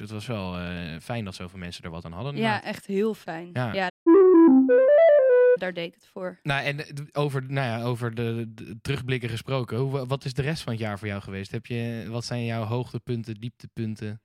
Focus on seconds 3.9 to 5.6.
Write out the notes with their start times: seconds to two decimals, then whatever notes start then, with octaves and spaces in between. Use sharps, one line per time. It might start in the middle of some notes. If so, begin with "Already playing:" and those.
4.06 E4
4.14 G4
4.21 F#4
4.34 E4
4.48 C4
4.69 B4
4.78 C5
4.88 D5
4.98 E5
5.09 D5
5.19 C5
5.29 B4